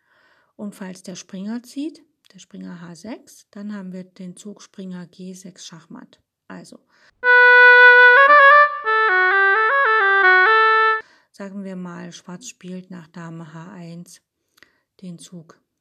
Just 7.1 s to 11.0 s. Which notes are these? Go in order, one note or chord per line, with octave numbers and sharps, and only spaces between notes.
B4
C#5
D5
C#5
D5
A4
F#4
G4
A4
C#5
A4
G4
F#4
A4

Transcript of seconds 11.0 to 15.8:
sagen wir mal, Schwarz spielt nach Dame H1 den Zug